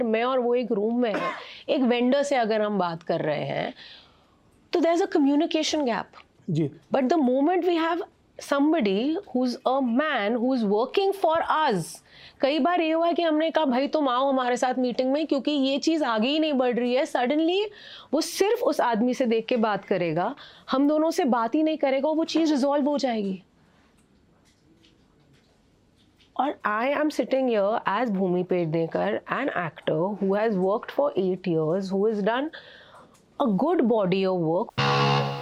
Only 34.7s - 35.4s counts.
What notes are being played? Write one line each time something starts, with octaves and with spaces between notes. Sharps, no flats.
C#2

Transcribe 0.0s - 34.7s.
मैं और वो एक रूम में हैं एक वेंडर से अगर हम बात कर रहे हैं तो there is a communication gap ji. But the moment we have somebody who's a man who's working for us, कई बार ये हुआ कि हमने कहा भाई तुम आओ हमारे साथ मीटिंग में क्योंकि ये चीज़ आगे ही नहीं बढ़ रही है। सडनली वो सिर्फ़ उस आदमी से देख के बात करेगा हम दोनों से बात ही नहीं करेगा और वो चीज़ रिजॉल्व हो जाएगी। और I am sitting here as Bhumi Pednekar an actor who has worked for eight years who is done a good body of work